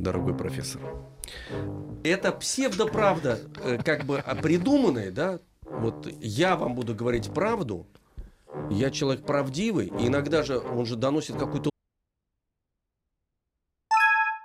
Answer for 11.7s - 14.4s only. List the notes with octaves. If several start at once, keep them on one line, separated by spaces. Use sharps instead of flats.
A5 E6 G#6 D#7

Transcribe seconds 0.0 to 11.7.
дорогой профессор. Это псевдоправда, э, как бы придуманная, да? Вот я вам буду говорить правду, я человек правдивый, и иногда же он же доносит какую-то